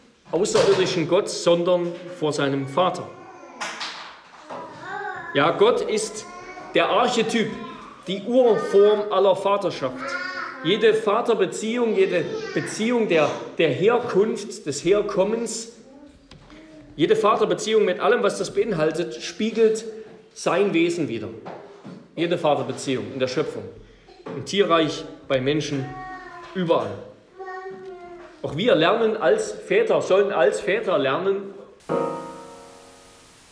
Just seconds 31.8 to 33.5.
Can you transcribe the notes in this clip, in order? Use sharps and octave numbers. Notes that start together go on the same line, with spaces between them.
D#3 E3 F#3 A#3 C4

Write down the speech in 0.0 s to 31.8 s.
außerirdischen Gott, sondern vor seinem Vater. Ja, Gott ist der Archetyp, die Urform aller Vaterschaft. Jede Vaterbeziehung, jede Beziehung der, der Herkunft, des Herkommens, jede Vaterbeziehung mit allem, was das beinhaltet, spiegelt sein Wesen wider. Jede Vaterbeziehung in der Schöpfung, im Tierreich, bei Menschen, überall. Auch wir lernen als Väter, sollen als Väter lernen